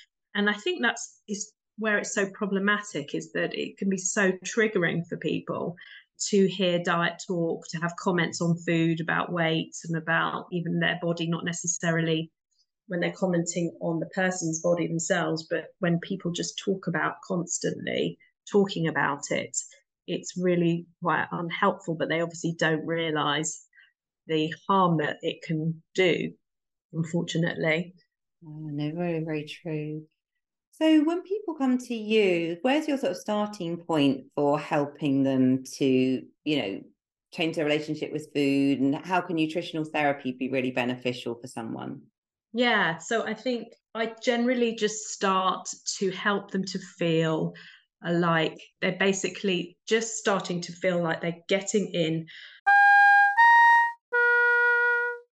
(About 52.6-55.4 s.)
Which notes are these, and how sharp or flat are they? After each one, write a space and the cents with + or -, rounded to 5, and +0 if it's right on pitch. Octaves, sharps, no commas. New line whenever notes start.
G#5 -45
A#5 +5
B4 -45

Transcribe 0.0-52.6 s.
And i think that's is where it's so problematic is that it can be so triggering for people to hear diet talk, to have comments on food about weight and about even their body, not necessarily when they're commenting on the person's body themselves, but when people just talk about constantly talking about it, it's really quite unhelpful. But they obviously don't realize the harm that it can do, unfortunately. Oh, no, very, very true. So, when people come to you, where's your sort of starting point for helping them to, you know, change their relationship with food? And how can nutritional therapy be really beneficial for someone? Yeah. So, I think I generally just start to help them to feel uh, like they're basically just starting to feel like they're getting in